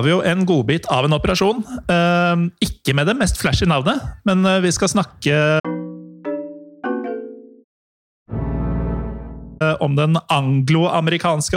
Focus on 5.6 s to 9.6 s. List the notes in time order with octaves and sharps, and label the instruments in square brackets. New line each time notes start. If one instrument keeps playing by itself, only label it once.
[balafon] F3 B3 D#4 B4
D4 D#4 G#4 D5
A#3 C4 C#4 F4 F#4 B4
A4 B4 F5
[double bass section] A#1 D#2 C#3 A3